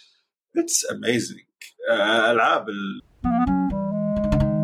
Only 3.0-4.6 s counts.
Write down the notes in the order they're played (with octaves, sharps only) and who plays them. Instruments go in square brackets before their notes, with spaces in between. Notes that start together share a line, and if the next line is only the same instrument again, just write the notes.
[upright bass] F3 [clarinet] B3
[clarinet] A#3
B3
[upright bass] F#3 [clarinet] C#4
[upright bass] E3 [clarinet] G3
[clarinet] G#3
[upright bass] E3
D#3
D3
D#3